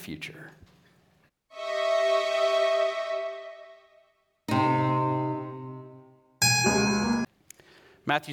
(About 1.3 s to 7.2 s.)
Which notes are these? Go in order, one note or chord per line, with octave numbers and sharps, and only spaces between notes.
G4 D#5 E5 C#6
C3 D#4
G#5 D7
C#2 F#4
A#3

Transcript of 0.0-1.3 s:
future.